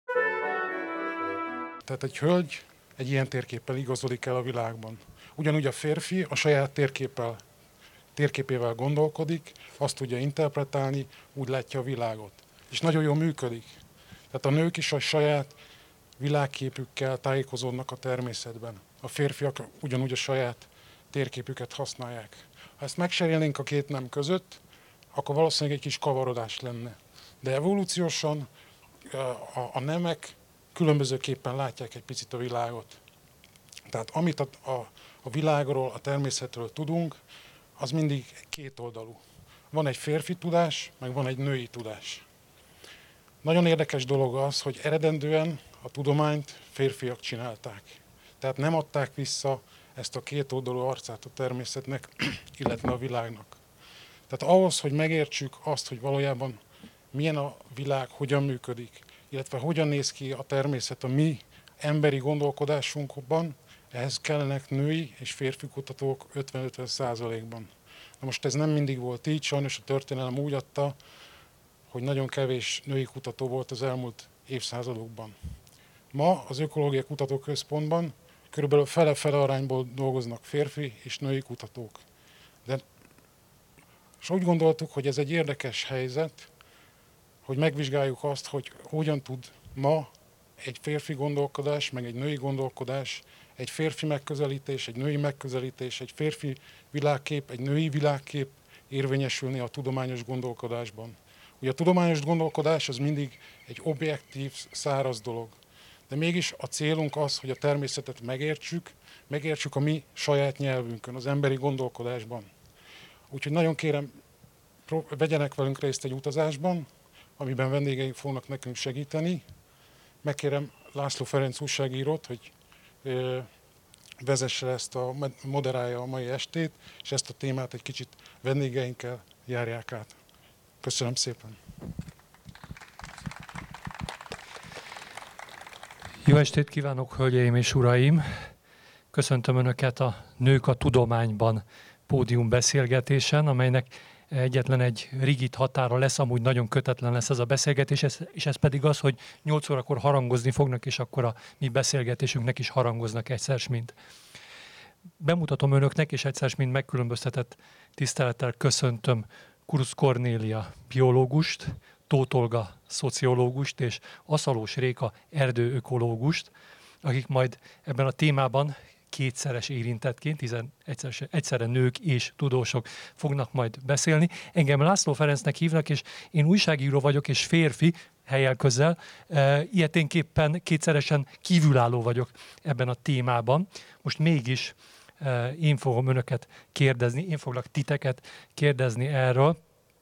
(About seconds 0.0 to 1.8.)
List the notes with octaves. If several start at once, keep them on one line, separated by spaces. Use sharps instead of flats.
B4
F#2 A4
E3 G3 D4 F#4
F#2 E4
E3 G3 D4
G2
E3 B3 D4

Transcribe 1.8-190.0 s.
Tehát egy hölgy egy ilyen térképpel igazodik el a világban. Ugyanúgy a férfi a saját térképpel, térképével gondolkodik, azt tudja interpretálni, úgy látja a világot és nagyon jól működik. Tehát a nők is a saját világképükkel tájékozódnak a természetben. A férfiak ugyanúgy a saját térképüket használják. Ha ezt megserélnénk a két nem között, akkor valószínűleg egy kis kavarodás lenne. De evolúciósan a, nemek különbözőképpen látják egy picit a világot. Tehát amit a, a, a világról, a természetről tudunk, az mindig kétoldalú. Van egy férfi tudás, meg van egy női tudás. Nagyon érdekes dolog az, hogy eredendően a tudományt férfiak csinálták. Tehát nem adták vissza ezt a két oldalú arcát a természetnek, illetve a világnak. Tehát ahhoz, hogy megértsük azt, hogy valójában milyen a világ, hogyan működik, illetve hogyan néz ki a természet a mi emberi gondolkodásunkban, ehhez kellenek női és férfi kutatók 50-50 százalékban. Na most ez nem mindig volt így, sajnos a történelem úgy adta, hogy nagyon kevés női kutató volt az elmúlt évszázadokban. Ma az Ökológiai Kutatóközpontban körülbelül fele-fele arányból dolgoznak férfi és női kutatók. De és úgy gondoltuk, hogy ez egy érdekes helyzet, hogy megvizsgáljuk azt, hogy hogyan tud ma egy férfi gondolkodás, meg egy női gondolkodás, egy férfi megközelítés, egy női megközelítés, egy férfi világkép, egy női világkép érvényesülni a tudományos gondolkodásban. Ugye a tudományos gondolkodás az mindig egy objektív, száraz dolog. De mégis a célunk az, hogy a természetet megértsük, megértsük a mi saját nyelvünkön, az emberi gondolkodásban. Úgyhogy nagyon kérem, vegyenek velünk részt egy utazásban, amiben vendégeink fognak nekünk segíteni. Megkérem László Ferenc újságírót, hogy vezesse ezt a, moderálja a mai estét, és ezt a témát egy kicsit vendégeinkkel járják át. Köszönöm szépen. Jó estét kívánok, hölgyeim és uraim! Köszöntöm Önöket a Nők a Tudományban pódium beszélgetésen, amelynek egyetlen egy rigid határa lesz, amúgy nagyon kötetlen lesz ez a beszélgetés, és ez pedig az, hogy 8 órakor harangozni fognak, és akkor a mi beszélgetésünknek is harangoznak egyszer, mint. Bemutatom önöknek, és egyszer, mint megkülönböztetett tisztelettel köszöntöm Kurusz Kornélia biológust, Tótolga szociológust és Aszalós Réka erdőökológust, akik majd ebben a témában kétszeres érintettként, hiszen egyszerre, egyszerre nők és tudósok fognak majd beszélni. Engem László Ferencnek hívnak, és én újságíró vagyok, és férfi, helyel közel. E, ilyeténképpen kétszeresen kívülálló vagyok ebben a témában. Most mégis én fogom önöket kérdezni, én foglak titeket kérdezni erről,